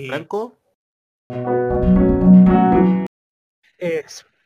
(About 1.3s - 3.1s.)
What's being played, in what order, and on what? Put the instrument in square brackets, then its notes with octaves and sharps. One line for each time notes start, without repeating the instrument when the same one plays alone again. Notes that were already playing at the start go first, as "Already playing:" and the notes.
Already playing: [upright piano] B2
B3 F#4
[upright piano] B2 [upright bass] E3
[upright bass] F#3
[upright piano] F#3 C#4 [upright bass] A3
[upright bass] B3
[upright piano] B2 [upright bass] F#3
[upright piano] F#3 C#4 F#4 [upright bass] A3
[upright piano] E3 [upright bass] F#3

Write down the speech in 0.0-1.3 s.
Franco,